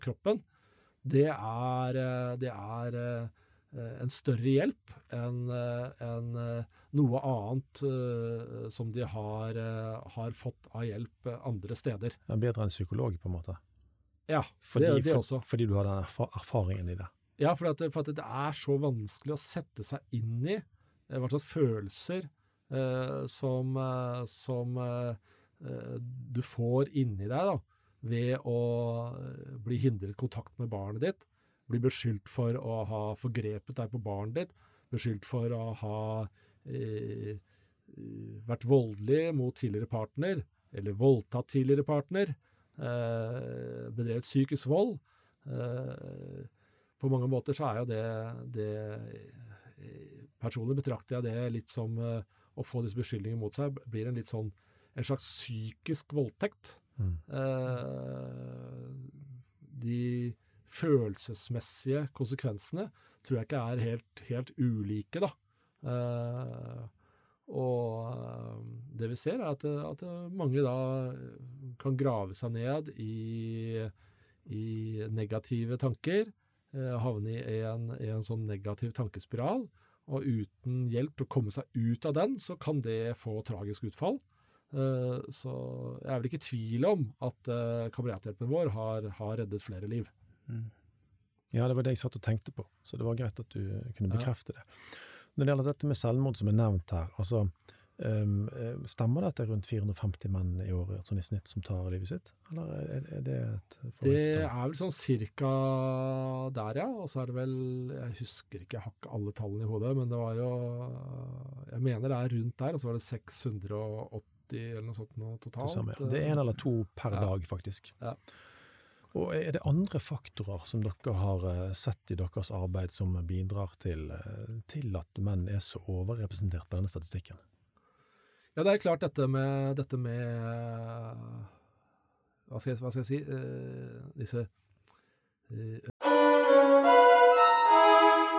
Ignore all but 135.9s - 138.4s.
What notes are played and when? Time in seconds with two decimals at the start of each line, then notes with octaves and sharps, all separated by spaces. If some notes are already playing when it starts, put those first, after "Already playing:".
136.01 D4 B4
136.46 C#4
136.84 B4 F5
137.33 A#5 E6
137.68 E4 G#4